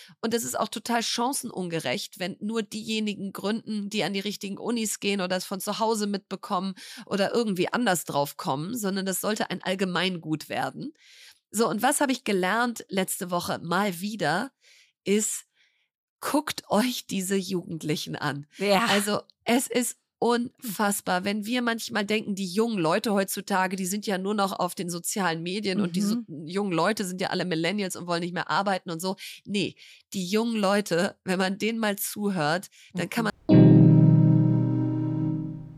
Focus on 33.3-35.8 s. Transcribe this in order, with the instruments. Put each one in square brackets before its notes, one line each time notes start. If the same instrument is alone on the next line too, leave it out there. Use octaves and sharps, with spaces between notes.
[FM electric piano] B2 D#3 F3 G3 C4 D#4